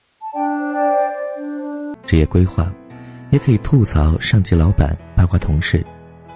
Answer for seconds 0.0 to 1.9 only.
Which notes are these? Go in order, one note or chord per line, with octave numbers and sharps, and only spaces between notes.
A5
D4 D5 G5
C5
D5 G5
C5
C5
D4
D4